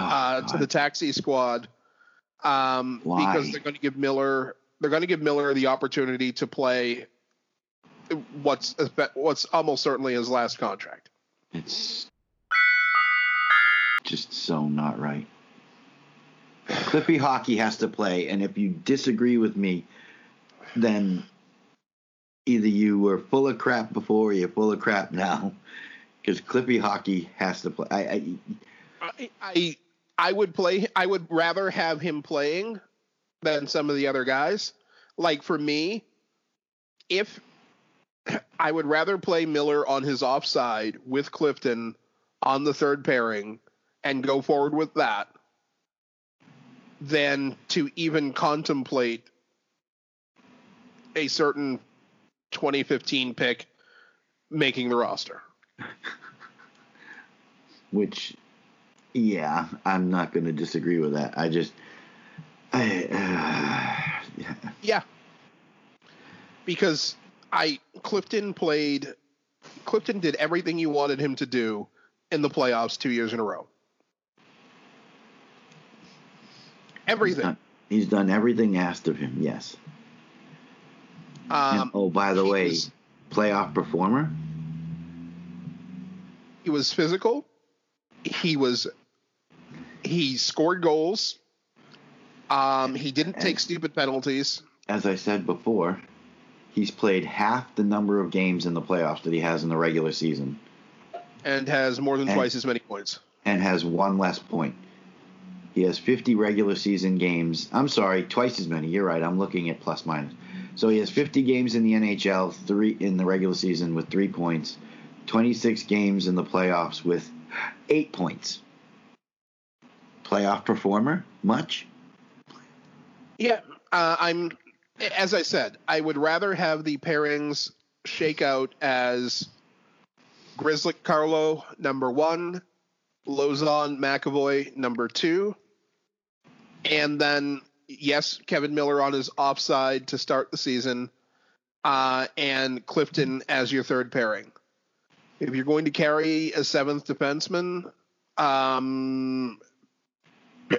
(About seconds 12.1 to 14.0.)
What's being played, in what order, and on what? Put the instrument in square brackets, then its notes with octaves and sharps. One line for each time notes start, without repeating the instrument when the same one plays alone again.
[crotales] E6 F#6 G6 B6 C#7
D#6
D#6 F6 F#6 G#6 A6 C7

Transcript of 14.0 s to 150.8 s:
just so not right. Clippy hockey has to play, and if you disagree with me, then either you were full of crap before or you're full of crap now. Because Clippy hockey has to play. I, I, I, I I would play I would rather have him playing than some of the other guys. Like for me, if I would rather play Miller on his offside with Clifton on the third pairing and go forward with that than to even contemplate a certain 2015 pick making the roster. which, yeah, I'm not going to disagree with that. I just, I, uh, yeah. Yeah. Because I Clifton played Clifton did everything you wanted him to do in the playoffs two years in a row. He's Everything. done, he's done everything asked of him. Yes. And, Um, oh, by the he way, was- playoff performer. he was physical. He was he scored goals. Um, he didn't take stupid penalties. As I said before, he's played half the number of games in the playoffs that he has in the regular season, and has more than And- twice as many points. and has one less point. He has 50 regular season games. I'm sorry, twice as many. You're right. I'm looking at plus minus. So he has 50 games in the NHL, three in the regular season with three points, 26 games in the playoffs with eight points. Playoff performer? Much? Yeah, uh, I'm. As I said, I would rather have the pairings shake out as Grizzly Carlo number one, Lauzon McAvoy number two, and then yes, Kevan Miller on his offside to start the season, uh, and Clifton as your third pairing. If you're going to carry a seventh defenseman, um,